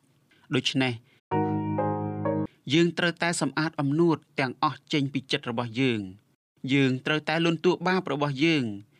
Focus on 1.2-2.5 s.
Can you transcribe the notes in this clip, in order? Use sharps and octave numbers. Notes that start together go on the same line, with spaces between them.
G#2 D#3 G#3 D#4 F#4 A#4
G#4 C5
D#3 G#3 D#4 A#4 C#5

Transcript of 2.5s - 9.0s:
យើងត្រូវតែសម្អាតអំនួតទាំងអស់ចេញពីចិត្តរបស់យើងយើងត្រូវតែលន់តួបាបរបស់យើង